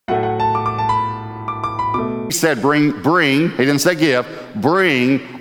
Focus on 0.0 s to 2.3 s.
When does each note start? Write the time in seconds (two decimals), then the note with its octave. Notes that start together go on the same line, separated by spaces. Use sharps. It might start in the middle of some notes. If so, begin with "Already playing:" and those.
0.08 A2 F#3 A3 F#5
0.23 F#5
0.40 A5
0.55 D6
0.66 D6
0.78 A5
0.89 B5
1.48 D6
1.64 D6
1.79 B5
1.94 B2 A3 D6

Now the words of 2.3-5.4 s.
said, Bring, bring, he didn't say give, bring